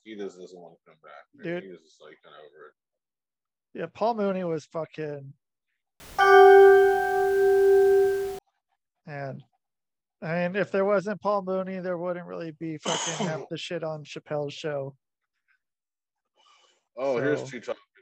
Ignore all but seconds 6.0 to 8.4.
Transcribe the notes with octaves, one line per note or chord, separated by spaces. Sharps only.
G4 F#5 G6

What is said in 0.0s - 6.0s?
He just doesn't want to come back. Dude. He's just like kind of over it. Yeah, Paul Mooney was fucking